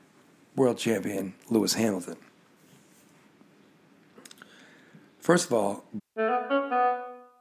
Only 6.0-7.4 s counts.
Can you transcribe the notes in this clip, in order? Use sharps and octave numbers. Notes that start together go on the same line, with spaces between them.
A3
B3
C#4
B3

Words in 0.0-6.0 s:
world champion Lewis Hamilton. First of all,